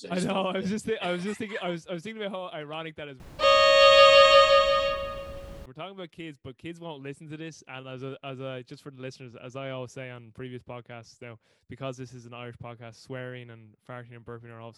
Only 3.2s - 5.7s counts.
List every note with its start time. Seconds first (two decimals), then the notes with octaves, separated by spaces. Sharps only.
3.40 C#5 D#5